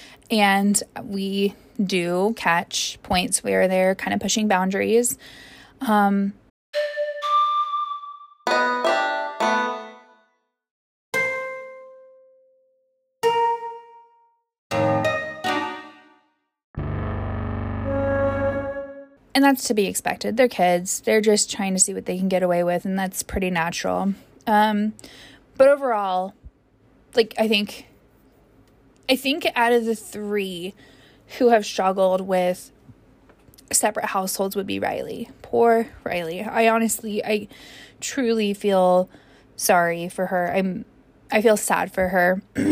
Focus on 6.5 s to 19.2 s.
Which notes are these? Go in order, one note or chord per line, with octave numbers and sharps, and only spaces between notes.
D5
D6
B3 D#5
D4 G4 E5
A3 B3
C5
A#4
F2 A2 D#3
D#5
D4 D#4 F#4
G1 D2
C#4 C#5